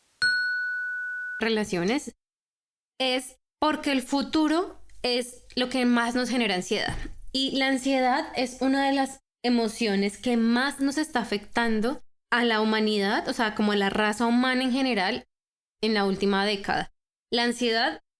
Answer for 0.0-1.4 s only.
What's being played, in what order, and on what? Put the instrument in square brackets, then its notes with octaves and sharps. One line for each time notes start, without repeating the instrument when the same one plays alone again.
[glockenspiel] F#6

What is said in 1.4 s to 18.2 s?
relaciones? Es porque el futuro es lo que más nos genera ansiedad. Y la ansiedad es una de las emociones que más nos está afectando a la humanidad, o sea, como a la raza humana en general, en la última década. La ansiedad,